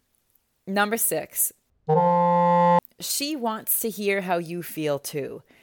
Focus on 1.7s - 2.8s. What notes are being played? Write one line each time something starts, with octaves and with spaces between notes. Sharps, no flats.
D#3
F3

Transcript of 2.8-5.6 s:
she wants to hear how you feel too,